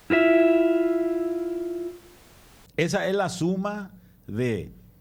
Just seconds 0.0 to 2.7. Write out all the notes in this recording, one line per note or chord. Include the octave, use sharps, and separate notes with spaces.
E4 F4 A#4 E5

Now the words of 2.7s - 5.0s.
Esa es la suma de